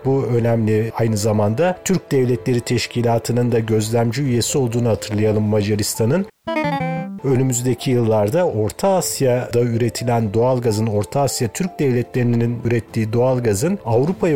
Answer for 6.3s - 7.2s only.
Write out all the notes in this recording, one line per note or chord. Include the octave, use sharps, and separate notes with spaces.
A#3 E4
D#4
E3 D4
C#4
E3 C4
G3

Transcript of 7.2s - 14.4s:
Önümüzdeki yıllarda Orta Asya'da üretilen doğal gazın Orta Asya Türk devletlerinin ürettiği doğal gazın Avrupa'ya